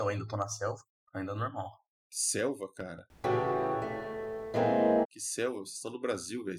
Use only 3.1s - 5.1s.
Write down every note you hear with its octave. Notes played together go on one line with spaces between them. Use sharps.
A2 C#3 E3 F#4 G4 A4
A3
E3 G#3 A#3 C4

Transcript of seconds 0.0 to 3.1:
Eu ainda tô na selva, ainda normal. Selva, cara?